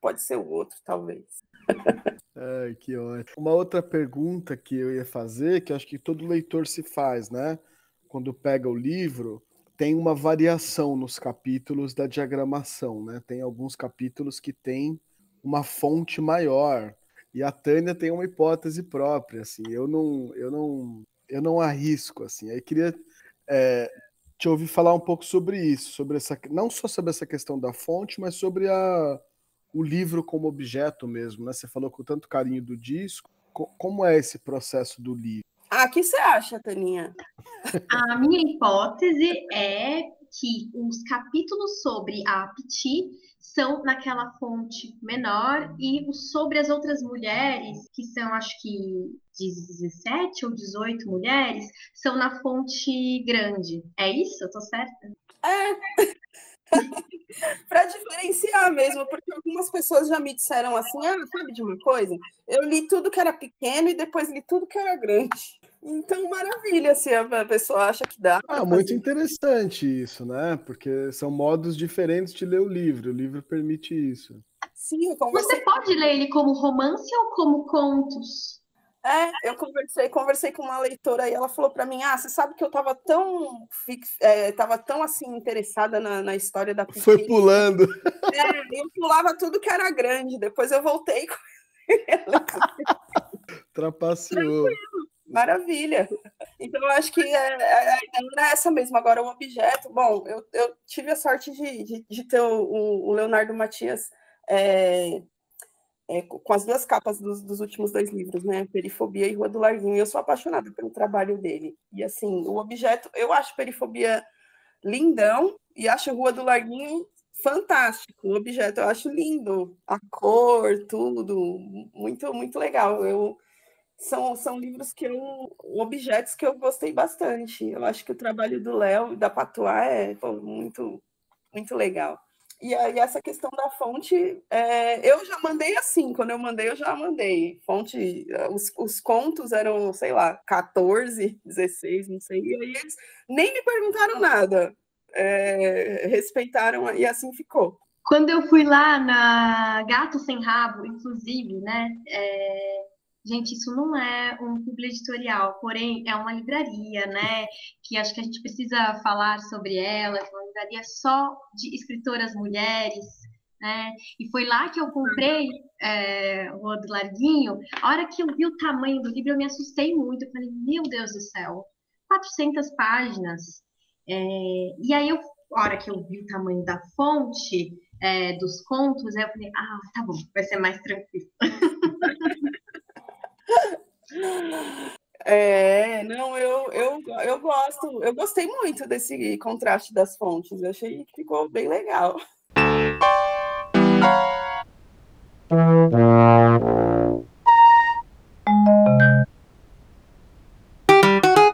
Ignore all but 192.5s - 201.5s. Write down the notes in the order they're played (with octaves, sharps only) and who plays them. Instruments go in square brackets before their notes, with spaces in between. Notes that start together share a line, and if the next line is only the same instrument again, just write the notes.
[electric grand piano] D2 A4 E7
D5 G5 C6 C#6
E3 G3 B3
C#5 F5 F#5 A#5 B5 F6
[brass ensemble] E3
A#2
A#1
A#5
[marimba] G#3
D#5
C3
G6
[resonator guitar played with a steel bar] G4
G3
F#4
G#4